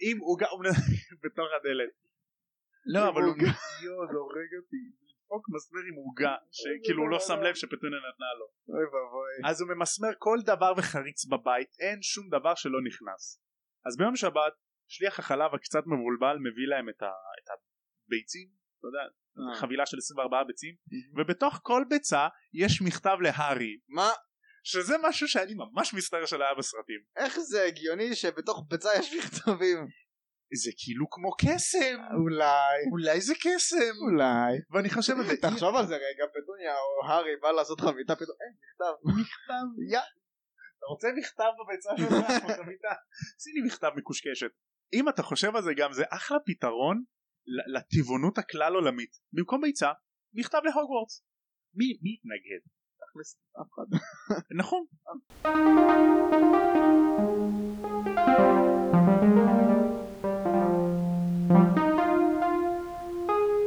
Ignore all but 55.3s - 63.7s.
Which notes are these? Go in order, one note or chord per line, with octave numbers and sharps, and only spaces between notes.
D#4
D#4
G4
F4
D#4
D#4
F4
G4
F4
D#4
G#3
G#4
G4
F4
C4
G3
G3
F3
G3
G#3
A#3
G3
G3
G3
G3
F3
G3
F3
F3
G3
D#4
F4
F4
G#4